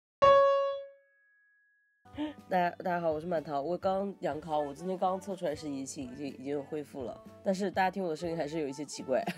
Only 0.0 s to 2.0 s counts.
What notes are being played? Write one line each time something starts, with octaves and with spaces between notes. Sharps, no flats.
C#5